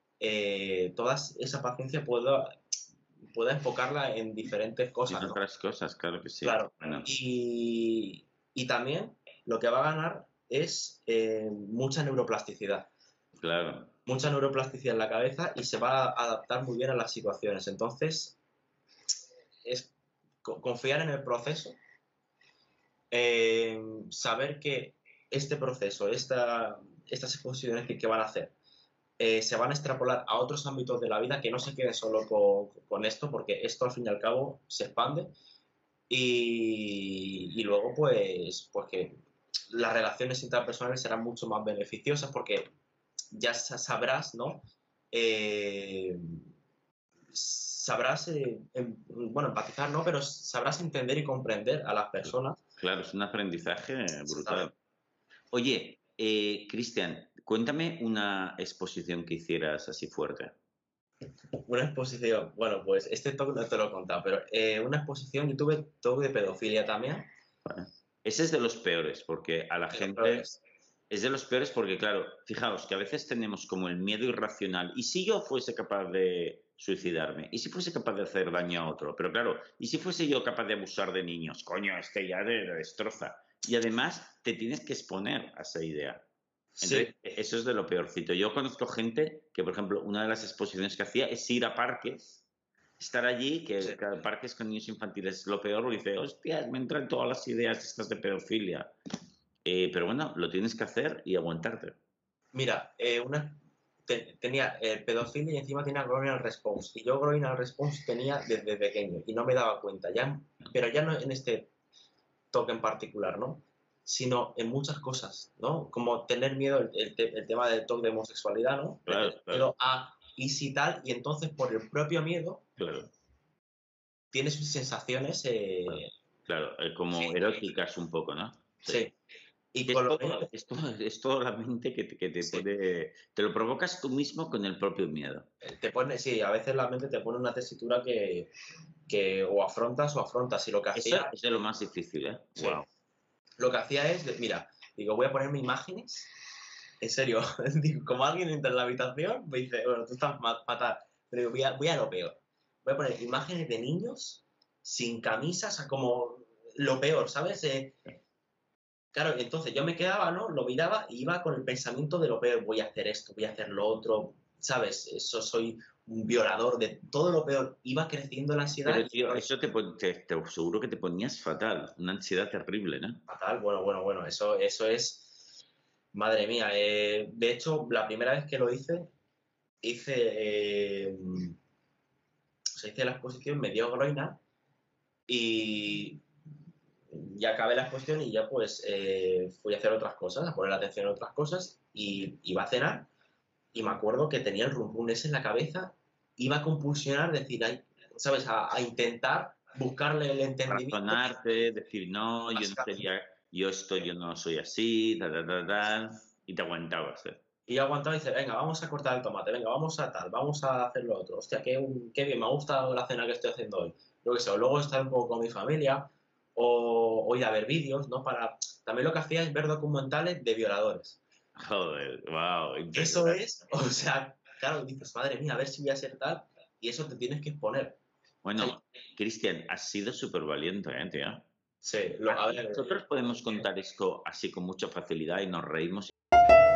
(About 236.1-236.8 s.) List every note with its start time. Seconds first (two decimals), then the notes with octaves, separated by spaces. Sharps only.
236.32 F5
236.49 E5